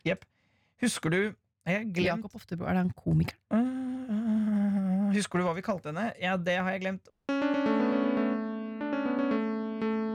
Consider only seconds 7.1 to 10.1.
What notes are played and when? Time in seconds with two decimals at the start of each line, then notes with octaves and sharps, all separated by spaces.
7.29 C#4
7.42 D4
7.54 C#4
7.66 A3
7.80 B3
7.92 C#4
8.04 B3
8.17 A3
8.81 D4
8.93 C#4
9.05 B3
9.19 C#4
9.31 A3
9.81 A3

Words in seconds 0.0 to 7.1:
Jepp. Husker du Jeg har glemt Jakob Oftebro, er det han komikeren? Øh, Husker du hva vi kalte henne? Ja, det har jeg glemt.